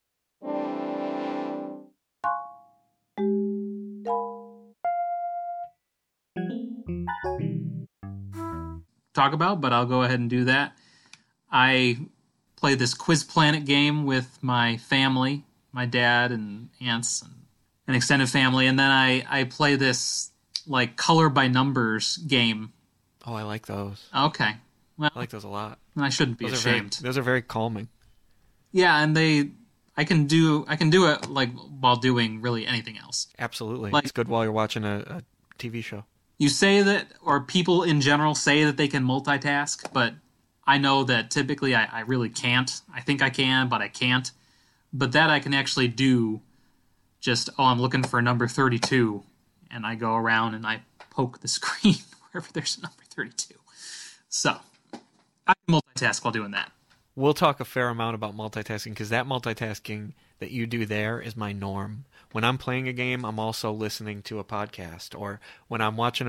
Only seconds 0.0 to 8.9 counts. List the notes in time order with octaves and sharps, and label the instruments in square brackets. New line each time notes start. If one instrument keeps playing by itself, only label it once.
[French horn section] E3 G3 A3 C4 D4
[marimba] F5 G#5 C6 C#6 F#6
G#3 G4
A#4 F5 G#5 B5
[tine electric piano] F5
[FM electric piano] F3 G3 F#5 G#6
A3 A#3 C4
E2 F3
G#5 A#5 B5 F#6 A6
D2 F#4 C#5 G#5
B2 D#3 E3 G3
[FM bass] G2
[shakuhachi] E4
[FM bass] E2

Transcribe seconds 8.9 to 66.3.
talk about, but I'll go ahead and do that. I play this Quiz Planet game with my family, my dad and aunts and an extended family, and then I, I play this like color by numbers game. Oh, I like those. Okay. Well, I like those a lot. I shouldn't be Those are very, ashamed. those are very calming. Yeah, and they I can do I can do it like while doing really anything else. Absolutely, Like- it's good while you're watching a, a TV show. you say that, or people in general say that they can multitask, but I know that typically I, I really can't. I think I can, but I can't. But that I can actually do just, oh, I'm looking for number 32, and I go around and I poke the screen wherever there's a number 32. So, I can multitask while doing that. We'll talk a fair amount about multitasking because that multitasking that you do there is my norm. When I'm playing a game, I'm also listening to a podcast, or when I'm watching